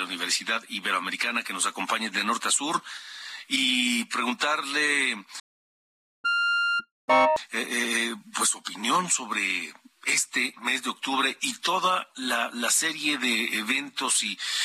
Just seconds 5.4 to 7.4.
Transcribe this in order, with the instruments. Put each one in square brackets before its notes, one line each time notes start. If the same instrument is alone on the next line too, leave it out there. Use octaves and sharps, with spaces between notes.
[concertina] F6
[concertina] C4 C#6 [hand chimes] D#5 A#5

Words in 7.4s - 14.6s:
eh, pues, opinión sobre este mes de octubre y toda la, la serie de eventos y,